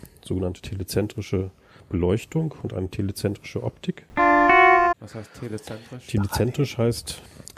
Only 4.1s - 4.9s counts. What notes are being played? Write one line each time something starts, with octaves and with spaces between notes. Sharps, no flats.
D4 F4
F#4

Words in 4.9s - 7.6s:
Was heißt telezentrisch? Telezentrisch heißt,